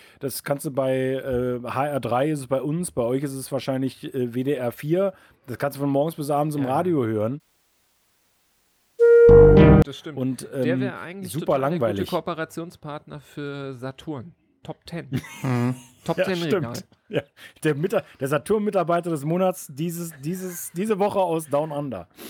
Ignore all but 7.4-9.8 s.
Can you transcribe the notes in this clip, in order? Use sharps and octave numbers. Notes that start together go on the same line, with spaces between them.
A#4
G1
C2 D#3 G3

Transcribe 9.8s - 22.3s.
Das stimmt. Und ähm, der wäre eigentlich super total der langweilig. gute Kooperationspartner für Saturn. Top 10. Mhm. Top Ja, 10 Regal. stimmt. Ja, der Mita- der Saturn-Mitarbeiter des Monats dieses, dieses, diese Woche aus Down Under.